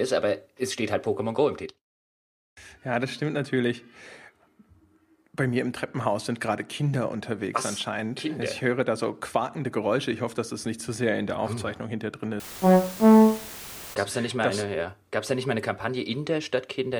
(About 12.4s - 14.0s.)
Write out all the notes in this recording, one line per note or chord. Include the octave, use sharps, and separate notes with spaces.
F#3
A3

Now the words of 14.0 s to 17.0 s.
Gab es da nicht mal eine, ja. Es da nicht mal eine Kampagne in der Stadt Kinder?